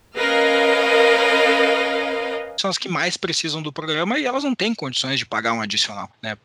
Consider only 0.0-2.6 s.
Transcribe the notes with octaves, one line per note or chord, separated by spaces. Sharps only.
C#4 A#4 B4 D#5 F5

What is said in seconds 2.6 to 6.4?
são as que mais precisam do programa e elas não têm condições de pagar um adicional, né?